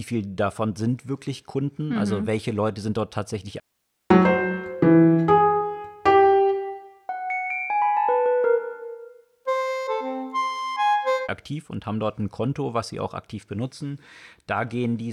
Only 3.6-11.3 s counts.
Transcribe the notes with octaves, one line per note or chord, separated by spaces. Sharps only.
F#3
C5
E3
G#4
G4
F#5
C#7
D7
G#5
B5
A5
B4
B4
A#4
C5
A4
C4
C6
G#5
C5